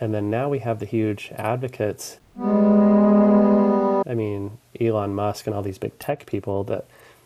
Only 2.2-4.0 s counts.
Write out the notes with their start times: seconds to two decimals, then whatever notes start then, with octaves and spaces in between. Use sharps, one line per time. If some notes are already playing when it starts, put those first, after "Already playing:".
2.36 G3 G#3 B3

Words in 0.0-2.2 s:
And then now we have the huge advocates.